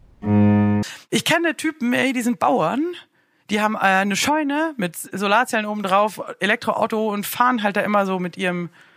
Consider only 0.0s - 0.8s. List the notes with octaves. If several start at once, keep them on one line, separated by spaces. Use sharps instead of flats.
G#2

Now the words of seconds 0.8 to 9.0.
Ich kenne Typen, ey, die sind Bauern. Die haben äh, eine Scheune mit Solarzellen oben drauf, Elektroauto und fahren halt da immer so mit ihrem